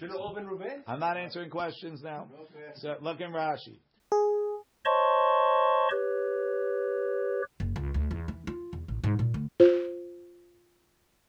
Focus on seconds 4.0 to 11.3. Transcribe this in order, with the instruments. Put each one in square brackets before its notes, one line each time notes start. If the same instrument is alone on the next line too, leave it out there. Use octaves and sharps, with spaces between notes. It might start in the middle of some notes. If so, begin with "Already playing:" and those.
[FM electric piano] G#4
[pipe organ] C5 C#5 D#5 A5 C6 C#6
G4 B4 C#5
[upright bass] F#1
C#2
D2
E2
E3
F4
E2
A1
G#2
A#2
D2
[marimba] F4 C5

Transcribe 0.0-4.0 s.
Shouldn't it all been Reuven? I'm not answering questions now. So look in Rashi.